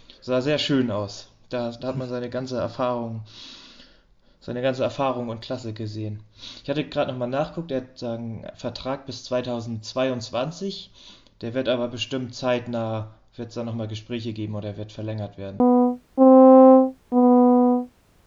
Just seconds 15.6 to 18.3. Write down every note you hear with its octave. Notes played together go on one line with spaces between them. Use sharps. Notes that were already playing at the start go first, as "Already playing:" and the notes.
Already playing: B3
C4
B3